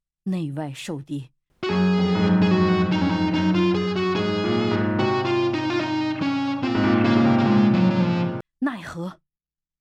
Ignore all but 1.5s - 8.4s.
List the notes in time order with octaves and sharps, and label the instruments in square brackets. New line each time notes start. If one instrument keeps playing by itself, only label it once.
[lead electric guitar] F#4
[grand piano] F#2 [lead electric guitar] G#4
[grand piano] F2
G#2
F#2
[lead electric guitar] G#4
[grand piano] F2 [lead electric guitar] F#4
[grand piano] F2 [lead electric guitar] D#4
[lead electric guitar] C#4
D#4
[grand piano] F#2 [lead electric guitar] D#4
[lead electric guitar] F4
G#4
F#4
[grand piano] G#2 [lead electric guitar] G#4
[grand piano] A#2
G#2
[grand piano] C3 [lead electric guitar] F#4
[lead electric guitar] F4
D#4
F4
D#4
C#4
[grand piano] A#2 [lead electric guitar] C4
[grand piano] G#2
A#2
[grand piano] C#3 [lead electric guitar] A#3
[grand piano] C#3
C3
[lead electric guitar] A#3
[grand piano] A#2 [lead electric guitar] G#3
[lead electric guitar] F#3
F#3
F3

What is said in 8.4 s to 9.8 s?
奈何？”